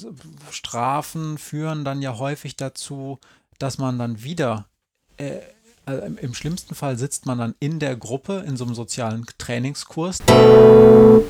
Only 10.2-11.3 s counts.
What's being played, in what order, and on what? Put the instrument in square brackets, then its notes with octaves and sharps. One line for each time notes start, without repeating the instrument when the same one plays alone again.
[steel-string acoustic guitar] D2 B2 A3 B4